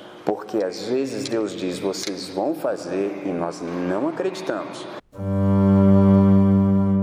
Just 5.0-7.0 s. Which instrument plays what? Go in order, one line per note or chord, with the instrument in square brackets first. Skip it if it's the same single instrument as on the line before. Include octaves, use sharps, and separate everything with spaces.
[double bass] G2 G3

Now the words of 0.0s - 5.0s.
Porque às vezes Deus diz, vocês vão fazer e nós não acreditamos.